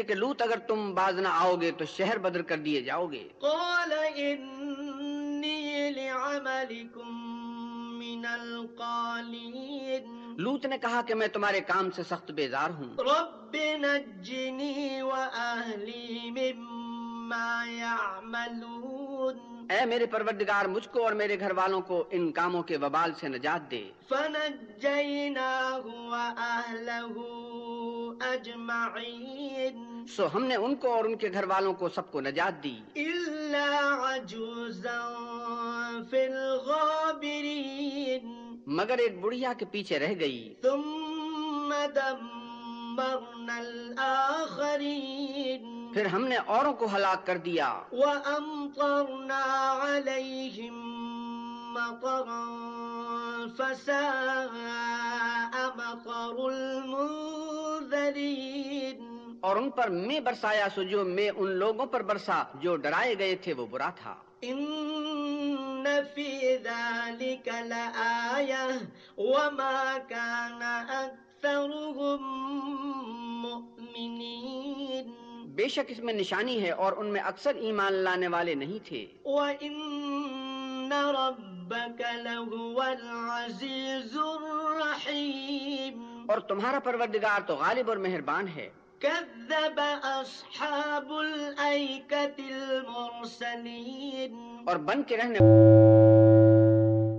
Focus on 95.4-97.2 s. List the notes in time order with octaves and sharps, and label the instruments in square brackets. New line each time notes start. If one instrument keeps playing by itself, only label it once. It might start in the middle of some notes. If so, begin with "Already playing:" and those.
Already playing: [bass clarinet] A2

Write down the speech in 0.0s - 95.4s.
کہ لوت اگر تم باز نہ آؤ گے تو شہر بدر کر دیے جاؤ گے۔ قال إني لعملكم من القالين لوت نے کہا کہ میں تمہارے کام سے سخت بیزار ہوں۔ رب نجني وأهلي مما يعملون. اے میرے پروردگار مجھ کو اور میرے گھر والوں کو ان کاموں کے وبال سے نجات دے۔ فنجيناه وأهله أجمعين سو ہم نے ان کو اور ان کے گھر والوں کو سب کو نجات دی۔ إلا عجوزا في الغابرين مگر ایک بڑھیا کے پیچھے رہ گئی۔ ثم دمرنا الآخرين پھر ہم نے اوروں کو ہلاک کر دیا۔ وأمطرنا عليهم مطرا فساء مطر المنذرين۔ اور ان پر میں برسایا سو جو میں ان لوگوں پر برسا جو ڈرائے گئے تھے وہ برا تھا۔ إن في ذلك لآية وما كان أكثرهم مؤمنين۔ بے شک اس میں نشانی ہے اور ان میں اکثر ایمان لانے والے نہیں تھے۔ وإن ربك لهو العزيز الرحيم۔ اور تمہارا پروردگار تو غالب اور مہربان ہے۔ كذب أصحاب الأيكة المرسلين۔ اور بن کے رہنے